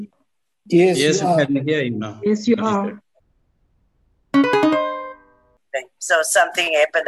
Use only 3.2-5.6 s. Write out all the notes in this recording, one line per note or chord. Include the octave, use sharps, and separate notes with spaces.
C#4
B4
G#4
D#4
C5